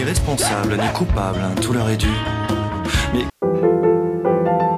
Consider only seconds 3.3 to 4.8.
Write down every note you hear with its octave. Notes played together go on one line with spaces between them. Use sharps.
F2 E3 G3 G4 B4
F4 A4
F4 A4
F2 E3 G3 G4 B4
F5 A5
A5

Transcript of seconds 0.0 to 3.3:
responsable, ni coupable, hein, tout leur est dû. Mais